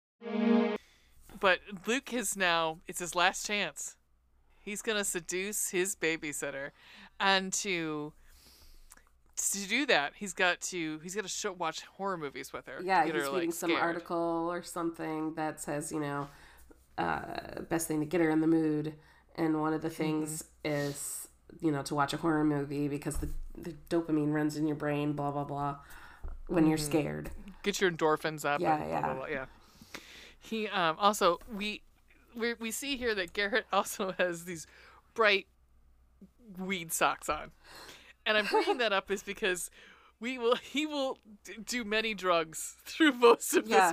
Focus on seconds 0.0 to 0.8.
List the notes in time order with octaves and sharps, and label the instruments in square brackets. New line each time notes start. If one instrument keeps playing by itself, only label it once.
[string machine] G#3 A#3